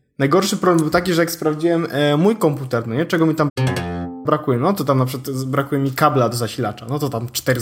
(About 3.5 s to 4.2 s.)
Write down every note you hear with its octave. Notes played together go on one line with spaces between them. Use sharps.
C3
F#2
F2